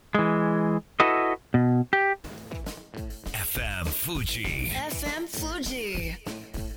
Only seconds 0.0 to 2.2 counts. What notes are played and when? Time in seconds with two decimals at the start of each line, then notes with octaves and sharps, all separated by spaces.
0.15 E3 G#3
1.00 E4 F#4 A4 B4 D#5
1.54 B2
1.93 G4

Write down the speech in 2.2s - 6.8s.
FM Fuji FM Fuji.